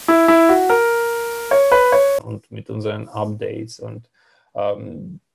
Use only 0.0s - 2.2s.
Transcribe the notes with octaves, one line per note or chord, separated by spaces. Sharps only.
E4
E4
F#4
A#4
C#5
B4
C#5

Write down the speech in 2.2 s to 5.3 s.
und mit unseren Updates. Und ähm,